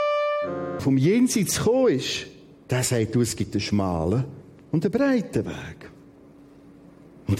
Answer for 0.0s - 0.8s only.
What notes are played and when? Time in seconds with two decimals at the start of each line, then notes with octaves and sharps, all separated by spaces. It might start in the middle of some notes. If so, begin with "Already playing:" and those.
Already playing: D5
0.41 F#2 D3 F3